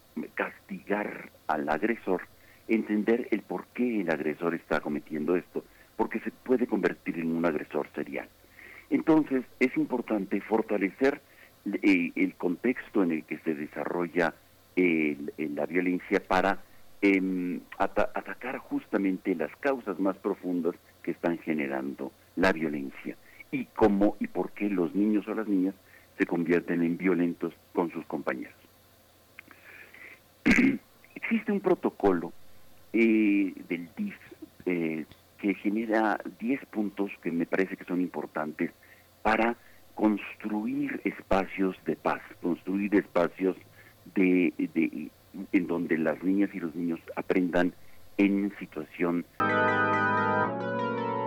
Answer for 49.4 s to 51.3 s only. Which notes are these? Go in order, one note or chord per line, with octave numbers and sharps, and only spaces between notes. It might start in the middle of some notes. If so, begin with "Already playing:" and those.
Already playing: G#2 D#3 G3 B3 D#4 A4 D#5 G5
B4
B4
B4
A#4
A#2 F#3 A3 C#4
B4
A#4
A4